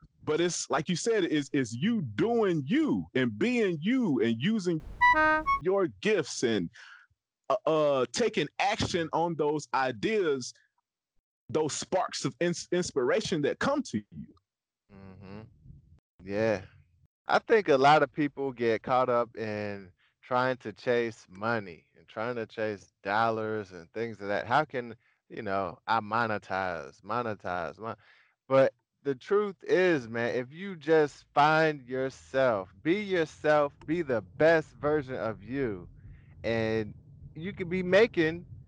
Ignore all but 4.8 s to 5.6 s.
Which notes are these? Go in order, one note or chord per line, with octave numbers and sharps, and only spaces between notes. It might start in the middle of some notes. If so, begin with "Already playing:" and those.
B5
D#4
C#6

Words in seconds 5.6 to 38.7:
your gifts and uh, uh taking action on those ideas, those sparks of ins- inspiration that come to you. hmm Yeah. I think a lot of people get caught up in trying to chase money and trying to chase dollars and things of that. How can, you know, I monetize, monetize, mon- but the truth is, man, if you just find yourself, be yourself, be the best version of you, and you could be making